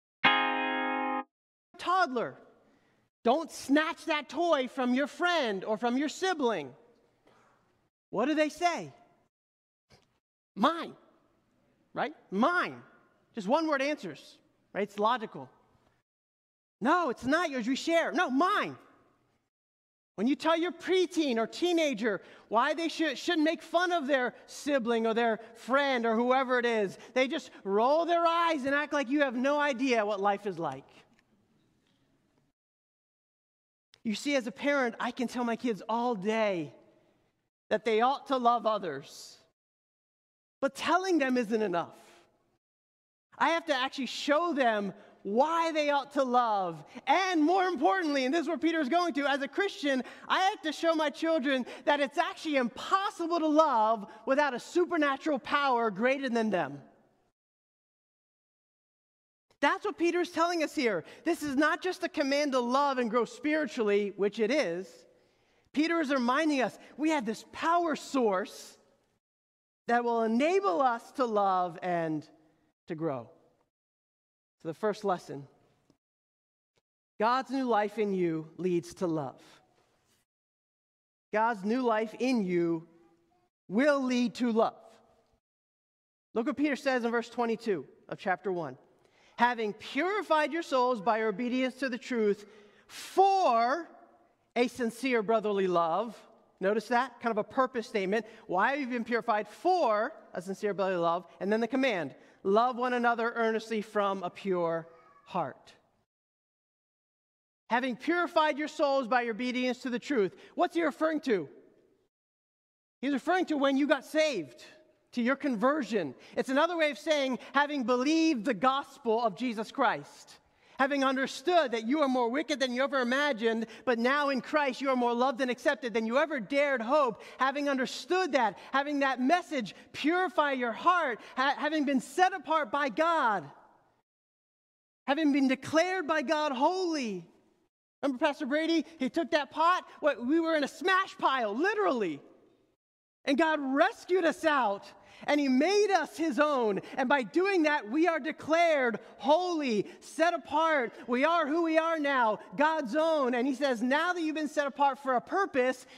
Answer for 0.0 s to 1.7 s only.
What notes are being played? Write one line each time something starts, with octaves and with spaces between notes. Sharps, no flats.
C4 D#4 F4 G#4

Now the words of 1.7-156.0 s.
toddler, don't snatch that toy from your friend or from your sibling, what do they say? Mine, right? Mine. Just one word answers, right? It's logical. No, it's not yours. We share. No, mine. When you tell your preteen or teenager why they should, shouldn't make fun of their sibling or their friend or whoever it is, they just roll their eyes and act like you have no idea what life is like. You see, as a parent, I can tell my kids all day that they ought to love others. But telling them isn't enough. I have to actually show them why they ought to love. And more importantly, and this is where Peter is going to, as a Christian, I have to show my children that it's actually impossible to love without a supernatural power greater than them. That's what Peter is telling us here. This is not just a command to love and grow spiritually, which it is. Peter is reminding us we have this power source that will enable us to love and to grow. So, the first lesson God's new life in you leads to love. God's new life in you will lead to love. Look what Peter says in verse 22 of chapter 1. Having purified your souls by obedience to the truth for a sincere brotherly love. Notice that? Kind of a purpose statement. Why have you been purified? For a sincere brotherly love. And then the command love one another earnestly from a pure heart. Having purified your souls by your obedience to the truth. What's he referring to? He's referring to when you got saved, to your conversion. It's another way of saying having believed the gospel of Jesus Christ. Having understood that you are more wicked than you ever imagined, but now in Christ you are more loved and accepted than you ever dared hope, having understood that, having that message purify your heart, ha- having been set apart by God, having been declared by God holy. Remember Pastor Brady? He took that pot. What, we were in a smash pile, literally. And God rescued us out and He made us His own. And by doing that, we are declared holy, set apart. We are who we are now, God's own. And He says, now that you've been set apart for a purpose,